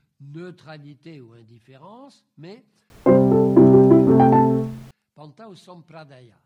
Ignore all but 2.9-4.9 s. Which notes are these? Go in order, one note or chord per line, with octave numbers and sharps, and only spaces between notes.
C3 G3 C5
A4
C3 G3 E4
G4
E4
C3 A3 G4
G5
A5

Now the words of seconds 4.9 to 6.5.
Panta ou Sampradaya.